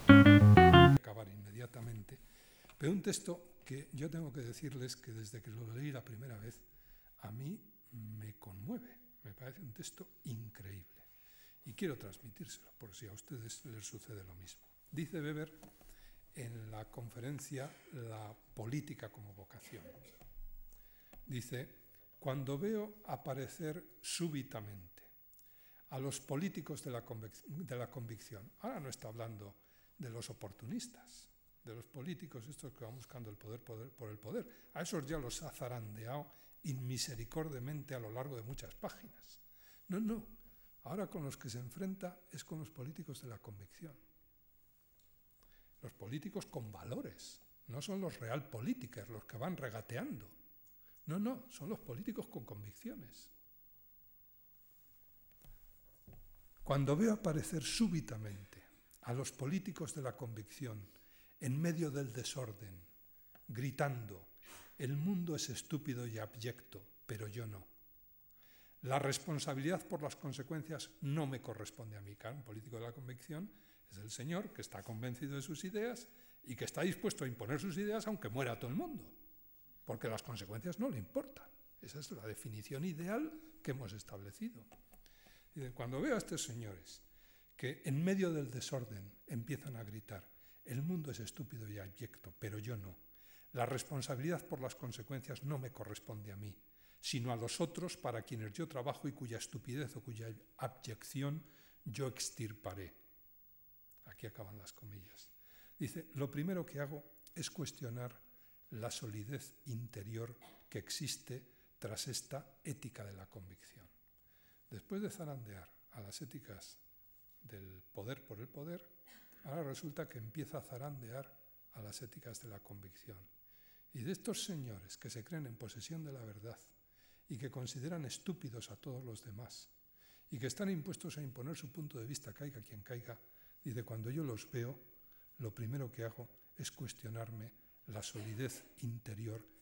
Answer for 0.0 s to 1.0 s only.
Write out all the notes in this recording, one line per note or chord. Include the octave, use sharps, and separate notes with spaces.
G#2 C#4
G#2 D4
G#2
F2 F#4
C#3 F4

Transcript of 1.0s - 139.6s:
acabar inmediatamente, pero un texto que yo tengo que decirles que desde que lo leí la primera vez, a mí me conmueve, me parece un texto increíble. Y quiero transmitírselo, por si a ustedes les sucede lo mismo. Dice Weber en la conferencia La política como vocación. Dice, cuando veo aparecer súbitamente a los políticos de la, convicción, ahora no está hablando de los oportunistas, de los políticos, estos que van buscando el poder, por el poder. A esos ya los ha zarandeado inmisericordemente a lo largo de muchas páginas. No, no. Ahora con los que se enfrenta es con los políticos de la convicción. Los políticos con valores. No son los real los que van regateando. No, no, son los políticos con convicciones. Cuando veo aparecer súbitamente a los políticos de la convicción en medio del desorden, gritando, el mundo es estúpido y abyecto, pero yo no. La responsabilidad por las consecuencias no me corresponde a mí. un político de la convicción es el señor que está convencido de sus ideas y que está dispuesto a imponer sus ideas aunque muera todo el mundo, porque las consecuencias no le importan. Esa es la definición ideal que hemos establecido. cuando veo a estos señores que en medio del desorden empiezan a gritar, el mundo es estúpido y abyecto, pero yo no. La responsabilidad por las consecuencias no me corresponde a mí, sino a los otros para quienes yo trabajo y cuya estupidez o cuya abyección yo extirparé. Aquí acaban las comillas. Dice, lo primero que hago es cuestionar la solidez interior que existe tras esta ética de la convicción. Después de zarandear a las éticas del poder por el poder, Ahora resulta que empieza a zarandear a las éticas de la convicción. Y de estos señores que se creen en posesión de la verdad y que consideran estúpidos a todos los demás y que están impuestos a imponer su punto de vista, caiga quien caiga, dice, cuando yo los veo, lo primero que hago es cuestionarme la solidez interior